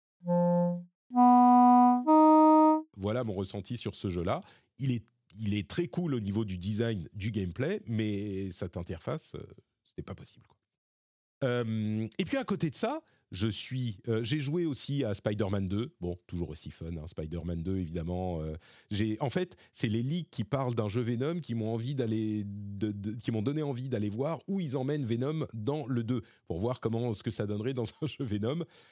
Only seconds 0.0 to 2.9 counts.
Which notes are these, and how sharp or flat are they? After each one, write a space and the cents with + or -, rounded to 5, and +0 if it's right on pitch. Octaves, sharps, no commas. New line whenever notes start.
F3 +0
B3 +0
D#4 +0